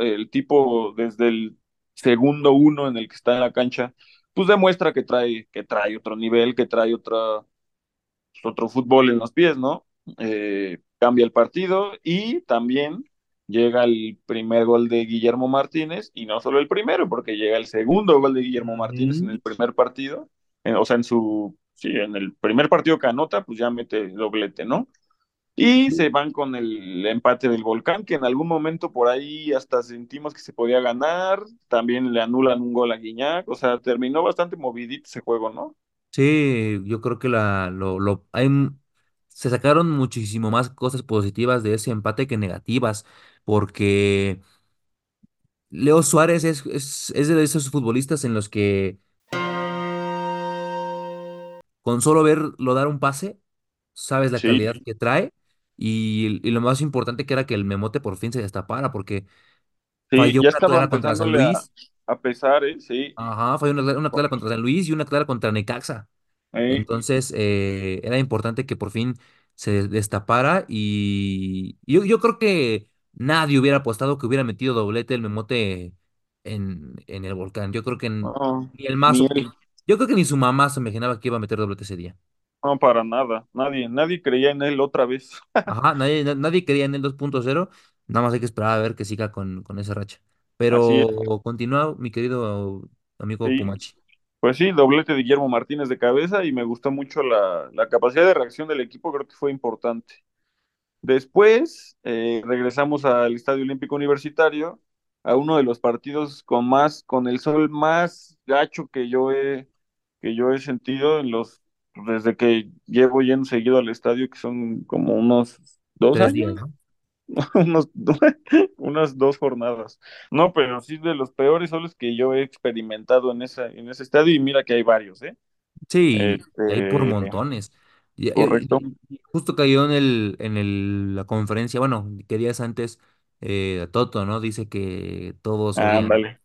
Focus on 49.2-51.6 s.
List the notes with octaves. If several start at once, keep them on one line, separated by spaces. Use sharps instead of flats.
F3 C5 A#5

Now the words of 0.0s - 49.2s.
El tipo desde el segundo uno en el que está en la cancha, pues demuestra que trae, que trae otro nivel, que trae otra, pues, otro fútbol en los pies, ¿no? Eh, cambia el partido y también llega el primer gol de Guillermo Martínez y no solo el primero, porque llega el segundo gol de Guillermo Martínez en el primer partido, en- o sea, en su, sí, en el primer partido que anota, pues ya mete doblete, ¿no? Y se van con el empate del Volcán, que en algún momento por ahí hasta sentimos que se podía ganar, también le anulan un gol a Guiñac, o sea, terminó bastante movidito ese juego, ¿no? Sí, yo creo que la, lo, lo, hay, se sacaron muchísimo más cosas positivas de ese empate que negativas, porque Leo Suárez es, es, es de esos futbolistas en los que